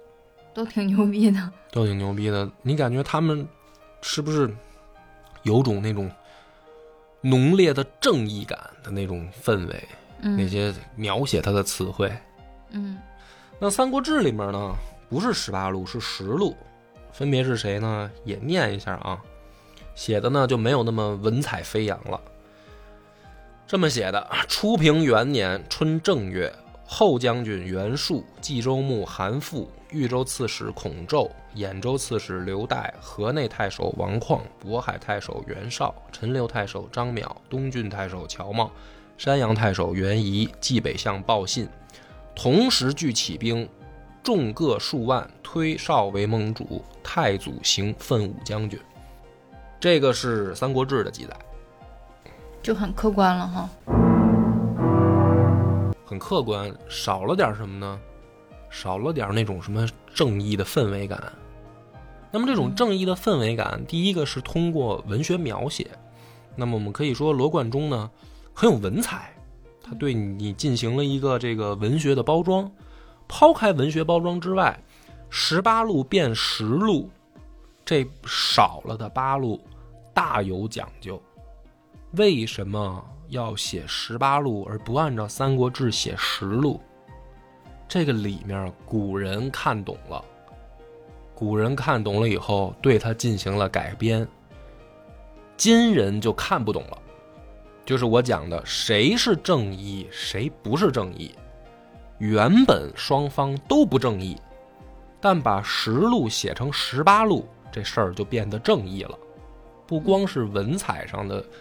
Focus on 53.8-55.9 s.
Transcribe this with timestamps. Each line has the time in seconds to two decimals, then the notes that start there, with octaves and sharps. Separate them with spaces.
53.90 A#1 F2 A2
54.78 G2 B2 E3